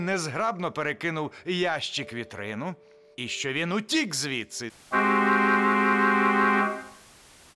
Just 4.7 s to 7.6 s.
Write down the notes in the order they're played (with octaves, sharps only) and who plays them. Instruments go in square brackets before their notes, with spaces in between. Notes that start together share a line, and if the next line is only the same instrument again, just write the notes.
[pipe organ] G#3 C4 F#4 G4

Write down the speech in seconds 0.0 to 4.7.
незграбно перекинув ящик вітрину, і що він утік звідси,